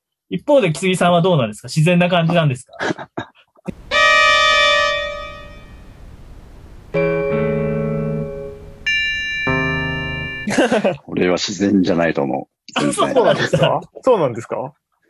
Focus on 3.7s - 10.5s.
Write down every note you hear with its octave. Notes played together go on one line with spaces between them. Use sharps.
D5 D#5
E3 G#4 C#5 D7
D#2 A3
A6 D7 F7
D#2 C3 D#3